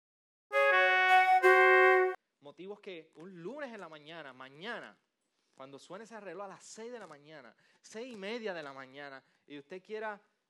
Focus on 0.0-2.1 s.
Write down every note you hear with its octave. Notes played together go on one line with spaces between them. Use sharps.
G#4 C#5
F#4
F#5
F#4 C5